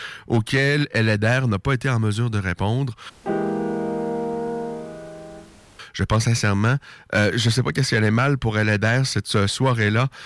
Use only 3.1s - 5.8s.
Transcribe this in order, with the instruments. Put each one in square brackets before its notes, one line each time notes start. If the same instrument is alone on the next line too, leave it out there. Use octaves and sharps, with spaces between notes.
[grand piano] E3 G#3 G4 [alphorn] A#3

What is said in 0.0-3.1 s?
auxquelles Elader n'a pas été en mesure de répondre.